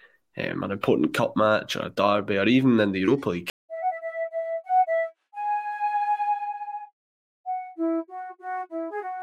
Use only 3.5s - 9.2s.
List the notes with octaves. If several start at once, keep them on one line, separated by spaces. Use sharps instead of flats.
E5
F#5
E5
E5
E5
F#5
E5
G#5
F#5
E4
F#4
F#4
E4
G#4
F#4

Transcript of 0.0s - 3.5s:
um, an important cup match or a derby or even in the Europa League.